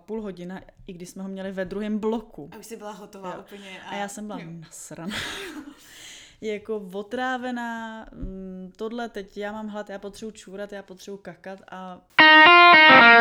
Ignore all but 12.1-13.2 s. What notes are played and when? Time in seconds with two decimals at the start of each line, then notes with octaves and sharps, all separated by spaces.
12.20 D#4
12.46 F4
12.74 D#4
12.89 C4
13.01 A#3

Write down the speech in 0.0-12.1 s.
půl hodina, i když jsme ho měli ve druhém bloku. A už jsi byla hotová Jo. úplně. A já jsem byla jo. nasraná. Jako otrávená, mm, tohle teď já mám hlad, já potřebuji čůrat, já potřebuji kakat a